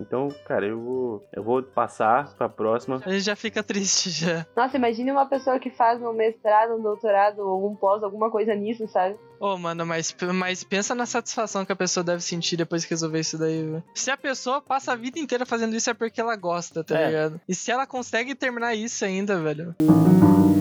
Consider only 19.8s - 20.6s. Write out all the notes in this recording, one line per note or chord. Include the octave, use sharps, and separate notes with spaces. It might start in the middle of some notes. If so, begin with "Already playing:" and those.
Already playing: D#3
A1
F#3
G2
D#3